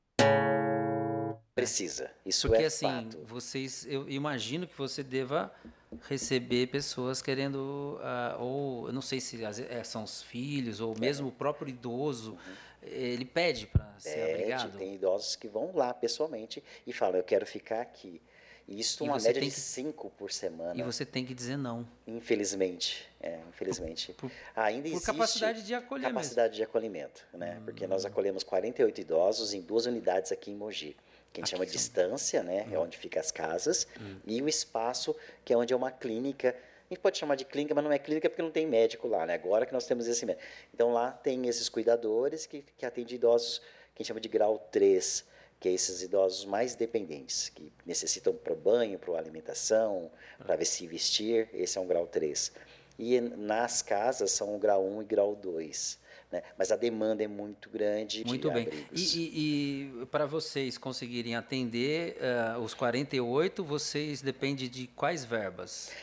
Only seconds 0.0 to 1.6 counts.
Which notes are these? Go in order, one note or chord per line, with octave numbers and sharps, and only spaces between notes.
A2 C#3